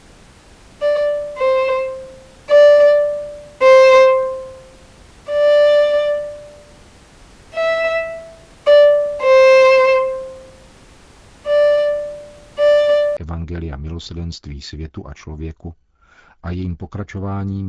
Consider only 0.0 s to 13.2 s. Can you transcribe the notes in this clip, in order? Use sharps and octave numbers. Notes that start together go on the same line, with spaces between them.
D5
C5
D5
C5
D5
E5
D5
C5
D5
D5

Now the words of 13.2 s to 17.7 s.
Evangelia milosrdenství světu a člověku a jejím pokračováním